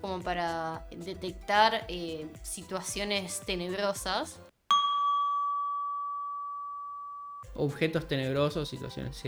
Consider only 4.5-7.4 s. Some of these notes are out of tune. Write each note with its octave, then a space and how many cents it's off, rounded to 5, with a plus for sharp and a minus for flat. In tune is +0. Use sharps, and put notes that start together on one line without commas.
D6 -40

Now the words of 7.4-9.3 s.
Objetos tenebrosos, situaciones, sí.